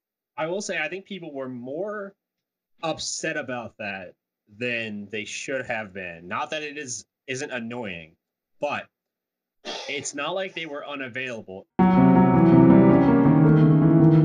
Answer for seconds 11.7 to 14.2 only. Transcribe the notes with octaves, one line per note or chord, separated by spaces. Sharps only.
F#3
C3
F#3
E3
C3
G3
C#4
A#3
D#3
A3
C#3
E3
D#3